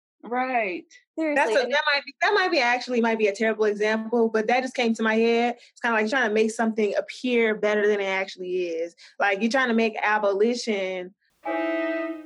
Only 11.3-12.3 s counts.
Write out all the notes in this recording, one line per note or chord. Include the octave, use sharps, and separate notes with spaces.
D#4 E4 C5 C#5 E5 G#5